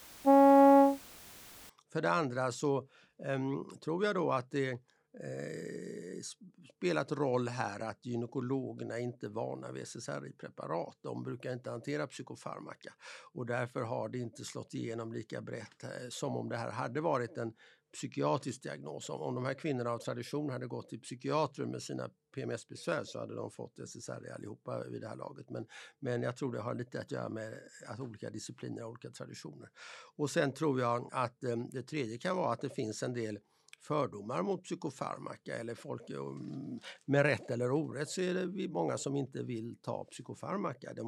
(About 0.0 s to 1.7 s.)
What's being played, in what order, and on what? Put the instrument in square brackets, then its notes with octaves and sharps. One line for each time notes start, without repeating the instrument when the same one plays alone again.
[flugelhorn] C#4